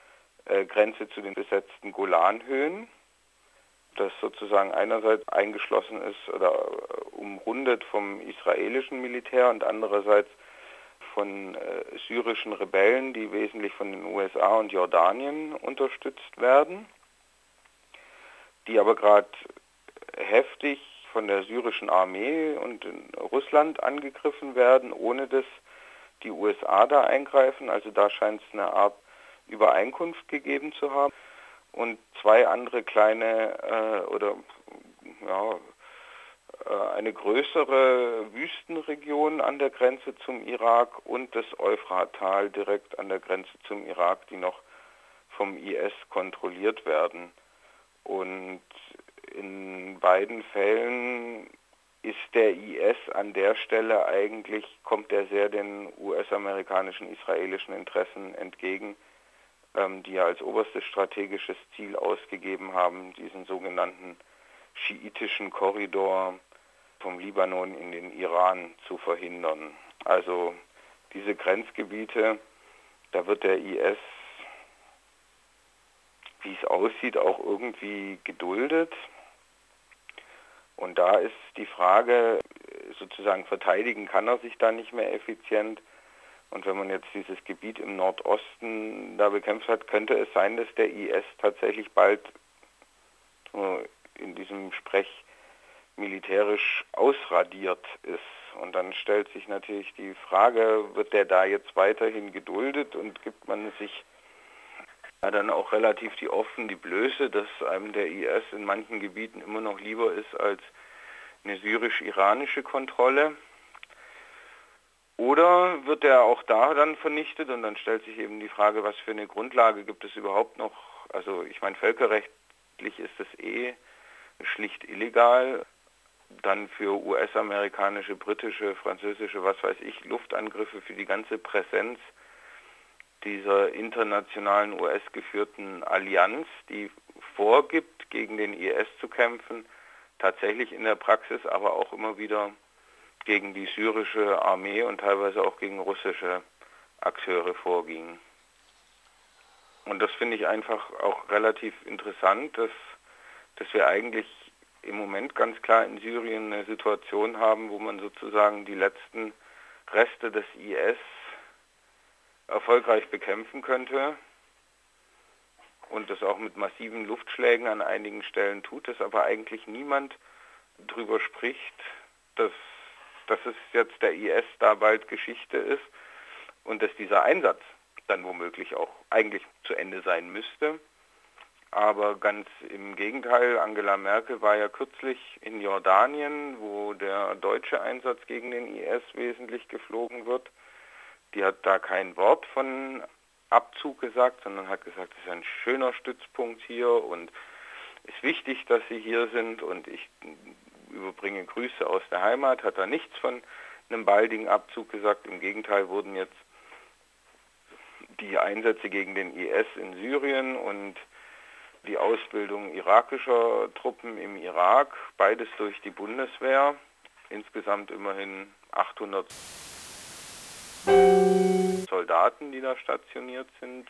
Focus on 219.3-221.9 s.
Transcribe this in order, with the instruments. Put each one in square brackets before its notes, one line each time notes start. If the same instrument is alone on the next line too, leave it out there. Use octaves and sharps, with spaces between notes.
[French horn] F#3 [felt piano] G4 C5 F#5